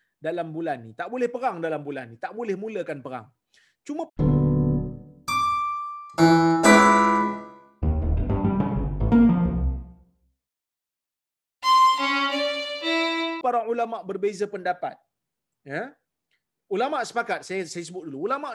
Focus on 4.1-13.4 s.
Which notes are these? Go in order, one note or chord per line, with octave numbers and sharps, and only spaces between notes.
D#1 D3 F#3 B3
D6
E3
C#2 E4 B4 B5 D6
D#2
D1
G1
G2
G3
C#3
G1
A1
A#3
F3
C2
C6
C#4
D5
E4